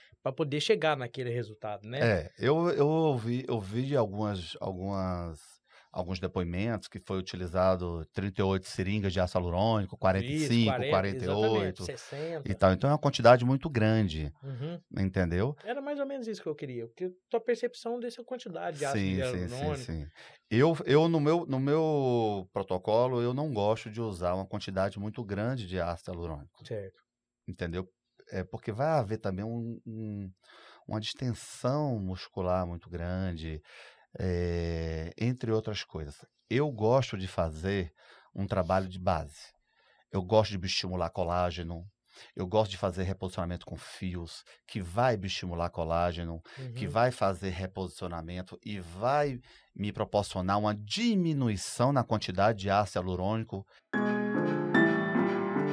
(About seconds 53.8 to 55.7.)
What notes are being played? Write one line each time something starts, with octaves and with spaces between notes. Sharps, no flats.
B2 G#3 G#6
D3 F3 G#3
A2 E3 G3 A6
A#2 G3
D3 G3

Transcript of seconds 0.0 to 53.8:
para poder chegar naquele resultado, né? É, eu, eu ouvi, eu vi algumas, algumas, alguns depoimentos que foi utilizado 38 seringas de ácido hialurônico, 45, Isso, 40, 48 exatamente, 60. e tal. Então é uma quantidade muito grande, Uhum. entendeu? Era mais ou menos isso que eu queria. Porque tua percepção dessa quantidade de ácido Sim, sim, hialurônico. sim, sim. Eu, eu no, meu, no meu protocolo, eu não gosto de usar uma quantidade muito grande de ácido hialurônico, Certo. entendeu? É porque vai haver também um, um- uma distensão muscular muito grande, é, entre outras coisas. Eu gosto de fazer um trabalho de base. Eu gosto de estimular colágeno. Eu gosto de fazer reposicionamento com fios, que vai estimular colágeno, que Uhum. vai fazer reposicionamento e vai me proporcionar uma diminuição na quantidade de ácido hialurônico,